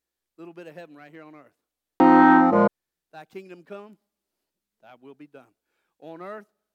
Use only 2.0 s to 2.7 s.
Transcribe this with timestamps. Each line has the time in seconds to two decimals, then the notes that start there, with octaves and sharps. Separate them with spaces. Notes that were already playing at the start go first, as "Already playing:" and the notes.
Already playing: F3 C4 D#4
2.51 A#2 F3 G#3